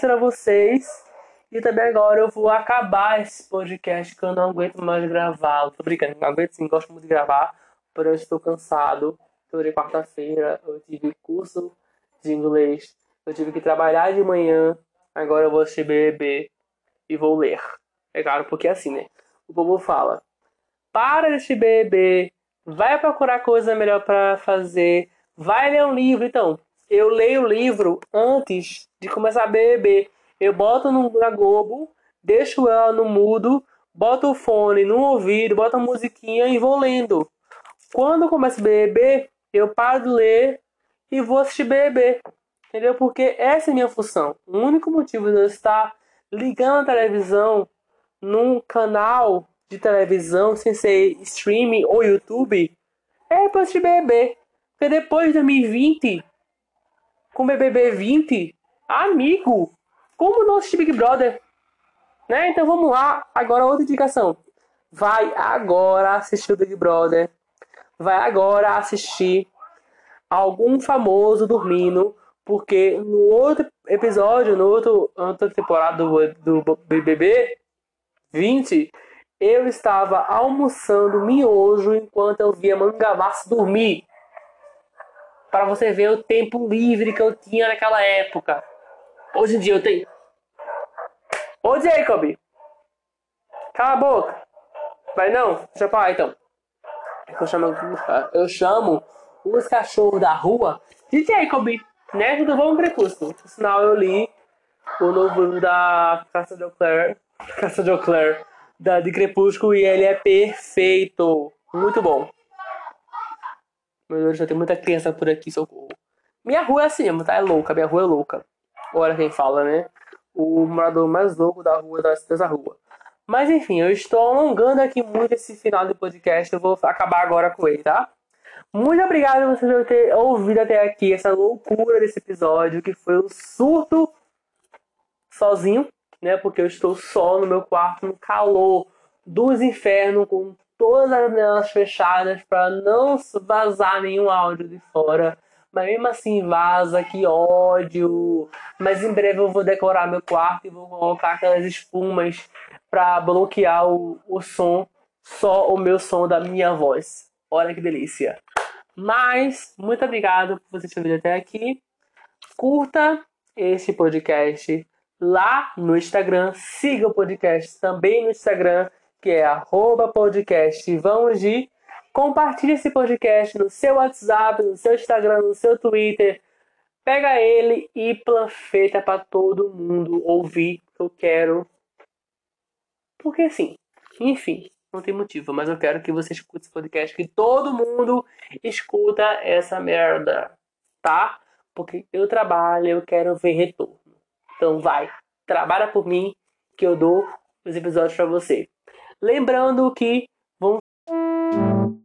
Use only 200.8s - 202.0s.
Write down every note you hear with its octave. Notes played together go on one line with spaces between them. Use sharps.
E4
A2 G3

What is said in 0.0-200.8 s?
pra vocês. E também agora eu vou acabar esse podcast que eu não aguento mais gravar. Tô brincando, não aguento sim, gosto muito de gravar. Porém eu estou cansado. Toda quarta-feira eu tive curso de inglês. Eu tive que trabalhar de manhã, agora eu vou assistir BBB e vou ler. É claro, porque é assim, né? O povo fala: para de assistir BBB, vai procurar coisa melhor para fazer, vai ler um livro. Então, eu leio o livro antes de começar a BBB. Eu boto no, na Globo, deixo ela no mudo, boto o fone no ouvido, boto a musiquinha e vou lendo. Quando começa a BBB, eu paro de ler e vou assistir BBB. Entendeu? Porque essa é minha função. O único motivo de eu estar ligando a televisão num canal de televisão sem ser streaming ou YouTube é para assistir BBB. Porque depois de 2020, com BBB 20, amigo, como não assistir Big Brother? Né? Então vamos lá. Agora outra indicação. Vai agora assistir o Big Brother. Vai agora assistir algum famoso dormindo, porque no outro episódio, no outro outra temporada do, do BBB 20, eu estava almoçando miojo enquanto eu via Mangavassi dormir. Para você ver o tempo livre que eu tinha naquela época. Hoje em dia eu tenho. Ô Jacob! Cala a boca! Vai não? Deixa falar então. É eu chamo, eu chamo os cachorros da rua de Jacob, né? Tudo bom, Crepúsculo? Por sinal, eu li o novo da Caça de Claire, Caça de Claire, da de Crepúsculo e ele é perfeito, muito bom. Meu Deus, já tem muita criança por aqui, socorro. Minha rua é assim, tá? É louca, minha rua é louca. Olha quem fala, né? O morador mais louco da rua dessa rua. Mas enfim, eu estou alongando aqui muito esse final do podcast. Eu vou acabar agora com ele, tá? Muito obrigado por você ter ouvido até aqui essa loucura desse episódio, que foi um surto sozinho, né? Porque eu estou só no meu quarto, no calor dos infernos, com todas as janelas fechadas para não vazar nenhum áudio de fora. Mas mesmo assim vaza, que ódio. Mas em breve eu vou decorar meu quarto e vou colocar aquelas espumas para bloquear o, o som, só o meu som da minha voz. Olha que delícia. Mas, muito obrigado por você ter vindo até aqui. Curta este podcast lá no Instagram. Siga o podcast também no Instagram, que é arroba podcast vamos de. Compartilhe esse podcast no seu WhatsApp, no seu Instagram, no seu Twitter. Pega ele e planfeta para todo mundo ouvir. Eu quero. Porque sim. Enfim, não tem motivo, mas eu quero que você escute esse podcast, que todo mundo escuta essa merda, tá? Porque eu trabalho, eu quero ver retorno. Então vai, trabalha por mim que eu dou os episódios para você. Lembrando que vão